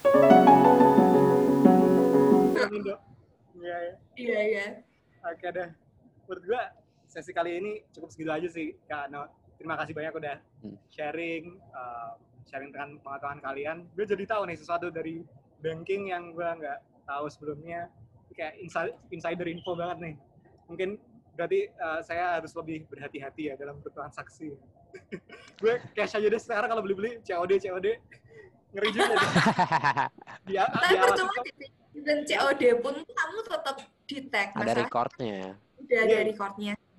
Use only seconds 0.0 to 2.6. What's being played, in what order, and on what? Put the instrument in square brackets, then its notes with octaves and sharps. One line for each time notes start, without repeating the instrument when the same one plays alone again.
[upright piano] C#5
C#3 D5
E5
F#3 F#5
C#3 G#5
B3 A5
C#3 A5
F#3
C#3
B3
C#3
F#3
C#3
B3
C#3
F#3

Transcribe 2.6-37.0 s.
film Indo. Iya, iya. iya iya Oke deh. Menurut gua sesi kali ini cukup segitu aja sih, Kak No. Terima kasih banyak udah Hmm. sharing, uh, sharing dengan pengetahuan kalian. Gue jadi tahu nih sesuatu dari banking yang gua nggak tahu sebelumnya. Kayak insi- insider info banget nih. Mungkin berarti uh, saya harus lebih berhati-hati ya dalam bertransaksi. gue cash aja deh sekarang kalau beli-beli COD COD ngeri juga. Di, tapi di percuma dan COD pun kamu tetap di tag Ada recordnya. Udah ada Iya. recordnya